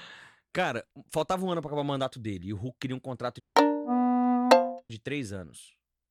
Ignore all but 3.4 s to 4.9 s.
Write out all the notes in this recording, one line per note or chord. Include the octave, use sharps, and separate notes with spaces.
D4 A#4
B3
C5 F5 A5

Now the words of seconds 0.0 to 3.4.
Cara, faltava um ano pra acabar o mandato dele e o Hulk queria um contrato